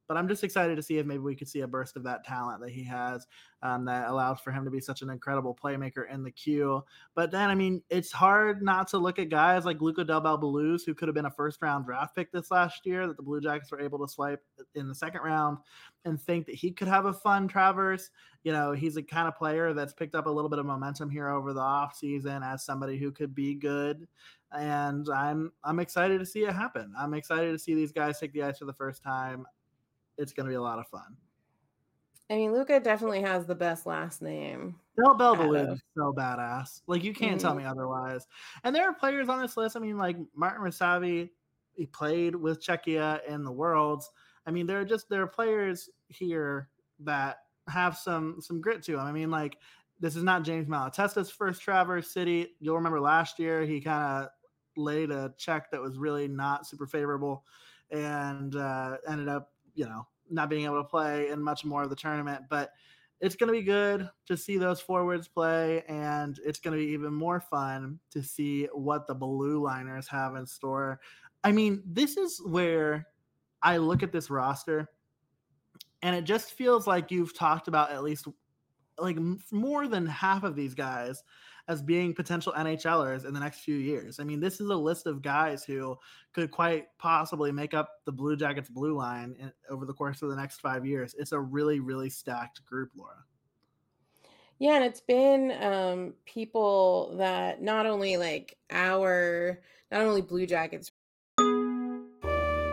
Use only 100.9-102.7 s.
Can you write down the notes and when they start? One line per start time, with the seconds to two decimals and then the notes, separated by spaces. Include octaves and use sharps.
101.38 B3 G#4 D#6
102.24 D#2 D5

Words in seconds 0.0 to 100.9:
But I'm just excited to see if maybe we could see a burst of that talent that he has um, that allows for him to be such an incredible playmaker in the Q. But then, I mean, it's hard not to look at guys like Luca Del Bel who could have been a first round draft pick this last year that the Blue Jackets were able to swipe in the second round and think that he could have a fun traverse. You know, he's a kind of player that's picked up a little bit of momentum here over the offseason as somebody who could be good and I'm I'm excited to see it happen. I'm excited to see these guys take the ice for the first time. It's going to be a lot of fun. I mean, Luca definitely has the best last name. Del Bel Belluz is so badass. Like you can't mm-hmm. tell me otherwise. And there are players on this list. I mean, like Martin Rysavy, he played with Czechia in the Worlds. I mean, there are just there are players here that have some some grit to them. I mean, like this is not James Malatesta's first Traverse City. You'll remember last year he kind of laid a check that was really not super favorable and uh, ended up, you know, not being able to play in much more of the tournament. But it's going to be good to see those forwards play, and it's going to be even more fun to see what the Blue Liners have in store. I mean, this is where I look at this roster, and it just feels like you've talked about at least like more than half of these guys as being potential NHLers in the next few years. I mean, this is a list of guys who could quite possibly make up the Blue Jackets blue line in, over the course of the next five years. It's a really, really stacked group, Laura. Yeah, and it's been um, people that not only like our, not only Blue Jackets